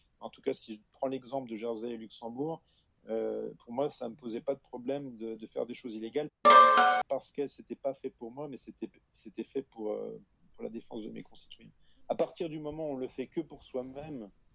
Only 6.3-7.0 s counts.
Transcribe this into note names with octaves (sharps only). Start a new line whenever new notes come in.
D5
C5
F#5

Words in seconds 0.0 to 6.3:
En tout cas, si je prends l'exemple de Jersey et Luxembourg, euh, pour moi, ça me posait pas de problème de, de faire des choses illégales